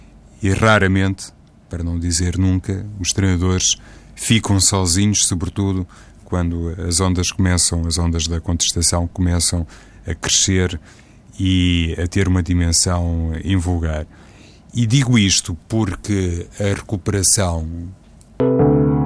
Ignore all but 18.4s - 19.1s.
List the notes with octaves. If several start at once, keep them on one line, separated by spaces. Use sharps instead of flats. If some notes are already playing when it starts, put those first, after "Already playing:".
Already playing: C3 A4 B4
D2